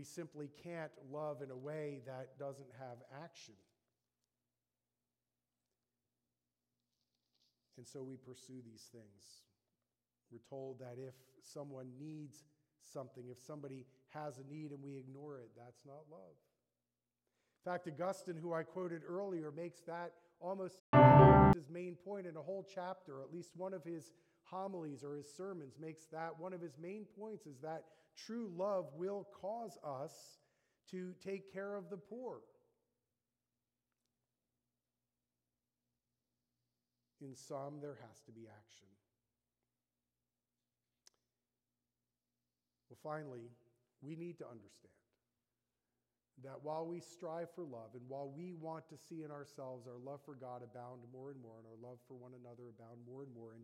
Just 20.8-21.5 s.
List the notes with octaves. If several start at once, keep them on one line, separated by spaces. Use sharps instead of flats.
C3 D4
D2
G4
G3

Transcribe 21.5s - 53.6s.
his main point in a whole chapter, at least one of his homilies or his sermons makes that one of his main points is that true love will cause us to take care of the poor. In some, there has to be action. Well, finally, we need to understand that while we strive for love and while we want to see in ourselves our love for God abound more and more and our love for one another abound more and more and